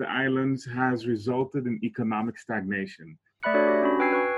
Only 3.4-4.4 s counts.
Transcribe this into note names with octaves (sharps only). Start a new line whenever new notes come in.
A3 D5 E5 B5 F#6 C#7
D4 F#4 A4 C#5 D5
G4 A#6
C#4 D4 F#4 B5
B4 G5 G#5 E6 G#6 C7
B4 C#6